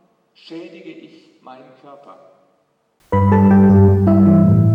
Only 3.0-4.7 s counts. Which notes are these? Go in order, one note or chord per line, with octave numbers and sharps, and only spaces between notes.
G2 B4 B5
G3 A4 A5
G2 G4 G5
G2 G4
G2
G3 E4 E5
E3
A2